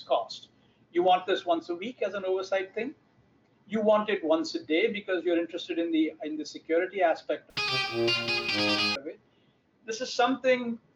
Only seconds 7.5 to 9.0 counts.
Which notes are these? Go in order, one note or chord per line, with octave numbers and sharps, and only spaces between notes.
G#4
C3 G4
A#2
F4
G#4
G#2 G4
G#4
G4
G#4